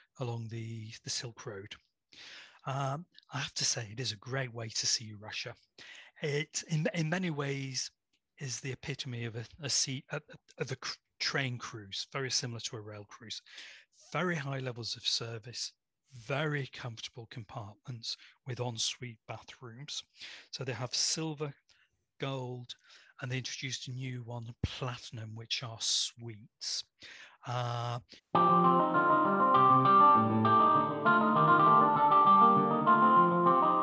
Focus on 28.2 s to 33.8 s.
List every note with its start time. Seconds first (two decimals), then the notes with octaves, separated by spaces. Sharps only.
28.35 F3 G4
28.49 F3
28.64 C4
28.79 D#4
28.94 D3 F4
29.10 D#4
29.25 G3
29.40 C4
29.54 C3 G4
29.70 C3
29.85 G3 G4
30.00 D4
30.15 A2
30.30 A2
30.45 A3 G4
30.60 D#4
30.75 D3
30.91 D3
31.05 A3 F4
31.21 D#4
31.35 D#3 G4
31.47 D#3 F4
31.59 G4
31.66 A3
31.81 D4
31.95 D3 A4
32.10 D4 G4
32.26 G3 G4
32.41 A#3
32.56 D3
32.71 D#4
32.86 A3 F4
33.02 C4
33.16 F3
33.31 F3
33.46 C4 G4
33.62 D#4